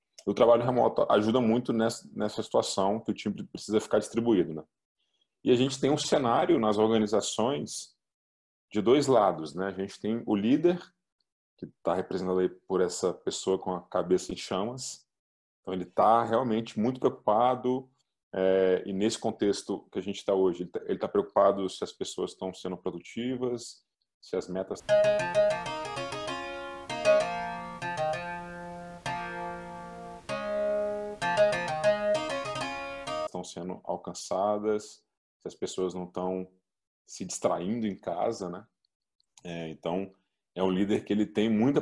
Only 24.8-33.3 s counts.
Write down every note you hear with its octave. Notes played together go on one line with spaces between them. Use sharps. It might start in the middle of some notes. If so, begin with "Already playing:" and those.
G#3
G#3
F3
G#3
F3 A#3
A#3 D#4
G#4
C#4 F4
D#4 G#4
C#4 F4
A#3 D#4
G#3 C#4
F3 A#3
F3
D#3
F3
F3 A#3
G#3 C#4
F3 A#3
G#3
F3 A#3
D#3
G#3
A#3 D#4
C#4 F4
D#4 G#4
D#4
C#4 F4
A#3 D#4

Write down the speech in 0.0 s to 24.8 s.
O trabalho remoto ajuda muito nessa, nessa situação que o time precisa ficar distribuído, né? E a gente tem um cenário nas organizações de dois lados, né? A gente tem o líder que está representado aí por essa pessoa com a cabeça em chamas. Então ele está realmente muito preocupado, é, e nesse contexto que a gente está hoje, ele está tá preocupado se as pessoas estão sendo produtivas, se as metas